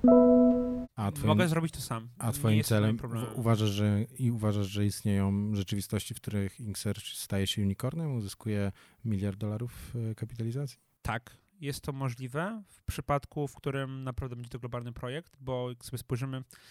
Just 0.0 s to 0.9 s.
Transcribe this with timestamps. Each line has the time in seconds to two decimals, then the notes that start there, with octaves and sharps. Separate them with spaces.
0.04 B3
0.08 E5
0.12 B4